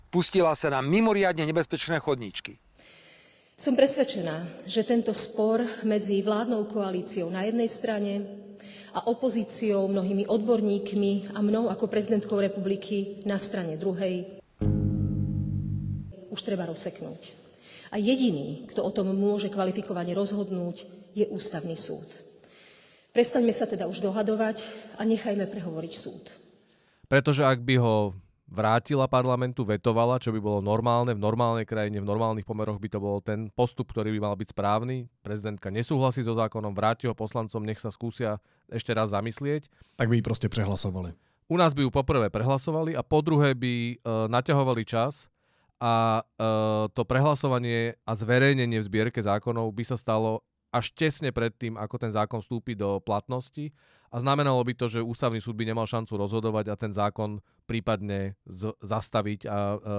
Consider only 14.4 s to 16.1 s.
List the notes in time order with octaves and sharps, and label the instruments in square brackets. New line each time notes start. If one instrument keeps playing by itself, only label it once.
[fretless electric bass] G1 G#2